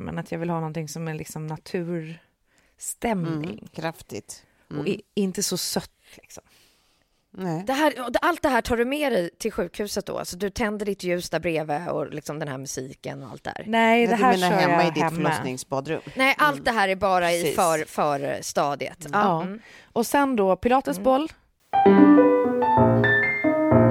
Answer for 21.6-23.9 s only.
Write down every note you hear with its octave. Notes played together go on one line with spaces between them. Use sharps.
G5
G3
D4
B4
B3
A5
A#1
A6
C7
D#4
A#1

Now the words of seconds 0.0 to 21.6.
Men att jag vill ha någonting som är liksom naturstämning. Mm, kraftigt. Och i, inte så sött liksom. Nej. det här, allt det här tar du med dig till sjukhuset då? Alltså du tänder ditt ljus där bredvid och liksom den här musiken och allt där? Nej, det du här menar kör hemma jag i ditt hemma. förlossningsbadrum? Nej, allt det här är bara i Precis. för, för stadiet. Ja. Ja. Mm. Och sen då pilatesboll.